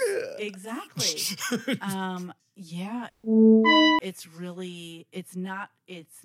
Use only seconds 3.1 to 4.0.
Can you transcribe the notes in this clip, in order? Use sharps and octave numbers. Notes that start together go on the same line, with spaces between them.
A3
D#4 B5